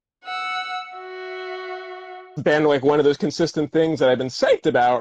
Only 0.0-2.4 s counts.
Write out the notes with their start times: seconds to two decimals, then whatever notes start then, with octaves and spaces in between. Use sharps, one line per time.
0.25 F#5 E6
0.96 F#4 E5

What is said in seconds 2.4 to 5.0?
been like one of those consistent things that I've been psyched about,